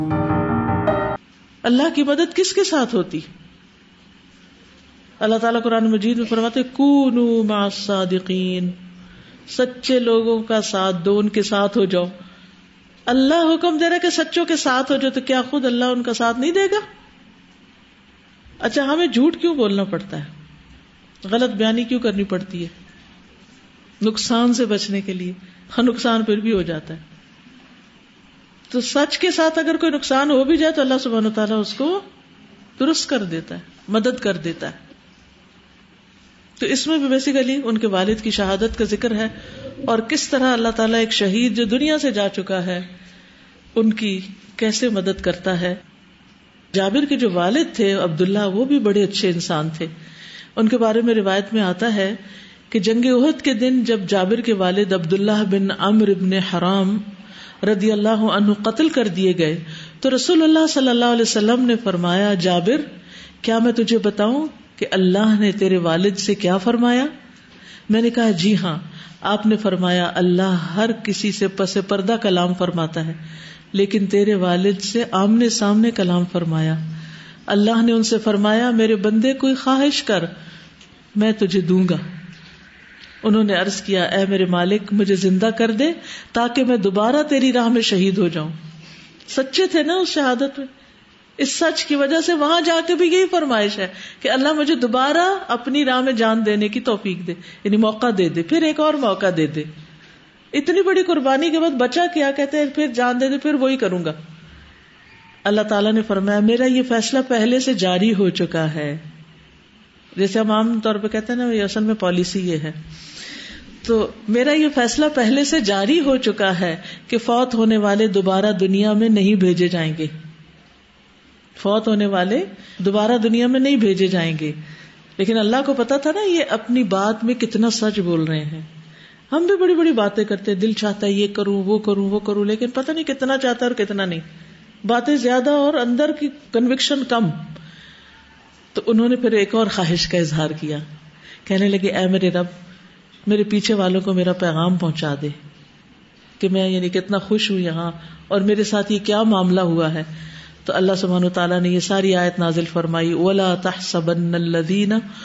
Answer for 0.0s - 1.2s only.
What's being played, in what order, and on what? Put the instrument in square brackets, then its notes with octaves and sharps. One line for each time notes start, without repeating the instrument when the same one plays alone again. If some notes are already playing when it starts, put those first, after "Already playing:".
Already playing: [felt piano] D#3
A#1 D5
A#1
A#2
A#1
C2 D#5